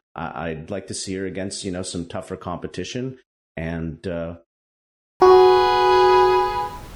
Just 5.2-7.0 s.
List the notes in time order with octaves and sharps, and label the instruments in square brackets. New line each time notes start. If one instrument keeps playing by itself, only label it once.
[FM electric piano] F#4 [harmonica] G#4 B4